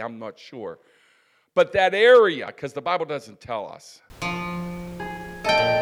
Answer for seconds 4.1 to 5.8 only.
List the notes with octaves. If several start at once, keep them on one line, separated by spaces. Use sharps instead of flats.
F3
G#4
A4 D#5 G5 A5
A#2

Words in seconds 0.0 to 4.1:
I'm not sure. But that area, because the Bible doesn't tell us.